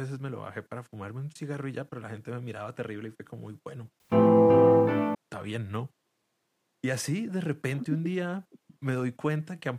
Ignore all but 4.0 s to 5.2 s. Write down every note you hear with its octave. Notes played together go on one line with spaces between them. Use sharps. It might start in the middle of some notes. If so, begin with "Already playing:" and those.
A2 E3 F3 A3 C4 G4
A2 F3 A3 C4 G4
A3 D4 A4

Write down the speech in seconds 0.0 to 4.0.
veces me lo bajé para fumarme un cigarro y ya, pero la gente me miraba terrible y fue como, muy bueno,